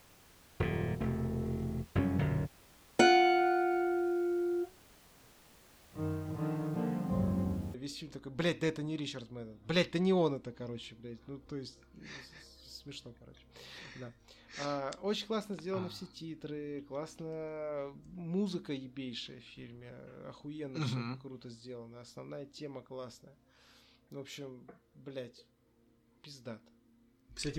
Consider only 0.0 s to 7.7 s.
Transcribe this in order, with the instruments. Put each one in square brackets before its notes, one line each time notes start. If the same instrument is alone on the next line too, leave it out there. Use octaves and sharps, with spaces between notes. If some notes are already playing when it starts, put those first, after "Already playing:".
[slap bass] D#1 F#2 A#2
E1 C3 A3
F1 F#2 G3 C#4
D#1 B1 F#2 D3
[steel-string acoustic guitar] F4 F#5
[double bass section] F#2 D#3
D3 D#3 F3
D3 F3 G3 A#3
F#1 C2 G#2 F#3 G#3 C4
D#2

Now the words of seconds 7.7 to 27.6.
весь фильм такой, блядь, да это не Ричард Мэдден. Блядь, да не он это, короче, блядь. Ну, то есть, смешно, короче. Да. А, очень классно сделаны все титры, классно музыка ебейшая в фильме, охуенно все круто сделано, основная тема классная. В общем, блядь, пиздат. Кстати,